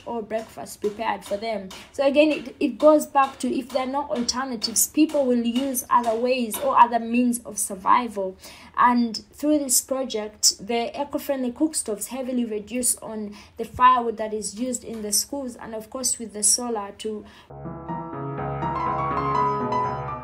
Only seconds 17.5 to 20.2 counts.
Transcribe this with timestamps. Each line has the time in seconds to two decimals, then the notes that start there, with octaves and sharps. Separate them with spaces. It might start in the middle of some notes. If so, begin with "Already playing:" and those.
Already playing: C#2
17.65 E3
17.89 E3 A#5
18.13 C#3
18.38 C#2
18.62 E3 A#5
18.76 C6
18.80 B5
18.86 C#2
18.98 C#6
19.11 C#3
19.17 C6
19.35 G#3 B5
19.60 B2
19.72 B5
19.84 C#2
20.08 D6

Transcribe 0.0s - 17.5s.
or breakfast prepared for them. So again it, it goes back to if there are no alternatives people will use other ways or other means of survival. And through this project the eco-friendly cookstoves heavily reduce on the firewood that is used in the schools and of course with the solar to